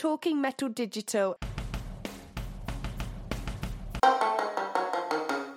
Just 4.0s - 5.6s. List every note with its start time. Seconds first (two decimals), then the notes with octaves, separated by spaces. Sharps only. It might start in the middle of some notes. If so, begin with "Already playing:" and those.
4.03 C4
4.21 A3
4.39 G#3
4.57 G3
4.75 F#3
4.93 F3
5.11 D#3
5.29 C#3